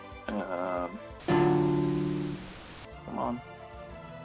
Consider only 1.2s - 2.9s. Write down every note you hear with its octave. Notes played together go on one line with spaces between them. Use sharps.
D3 F#3 F4